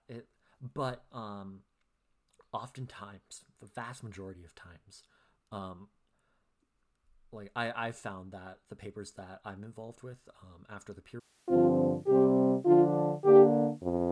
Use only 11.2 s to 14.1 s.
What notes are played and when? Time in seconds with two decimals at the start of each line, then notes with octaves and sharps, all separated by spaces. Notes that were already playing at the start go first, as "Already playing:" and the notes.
11.48 G2 D3 F3 C4 F4
12.07 C3 G3 C4 G4
12.65 D3 F3 D4 F4
13.24 D3 A#3 D4 G4
13.81 F2